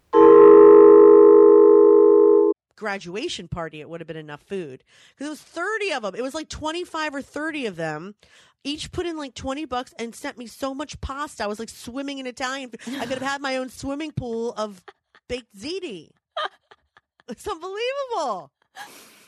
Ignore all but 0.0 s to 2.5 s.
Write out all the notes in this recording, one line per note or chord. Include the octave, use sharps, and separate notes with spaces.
E4 G#4 A#4 A5 C6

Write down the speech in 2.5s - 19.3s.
graduation party, it would have been enough food because it was 30 of them. It was like 25 or 30 of them. Each put in like 20 bucks and sent me so much pasta. I was like swimming in Italian. food. I could have had my own swimming pool of baked ziti. It's unbelievable.